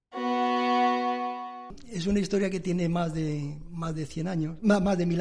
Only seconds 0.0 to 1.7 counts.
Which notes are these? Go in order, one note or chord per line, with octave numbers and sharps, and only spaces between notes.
B3 F#4